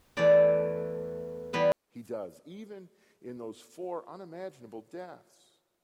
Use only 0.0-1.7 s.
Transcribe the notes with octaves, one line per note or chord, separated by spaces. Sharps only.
E2 E3 A3 D5
E3 G3 B3 B4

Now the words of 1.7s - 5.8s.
He does, even in those four unimaginable deaths.